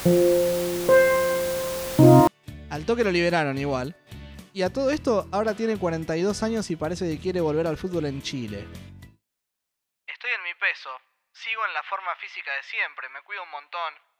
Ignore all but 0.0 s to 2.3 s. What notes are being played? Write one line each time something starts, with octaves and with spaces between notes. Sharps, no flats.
F3
C5
C3 D#4 F4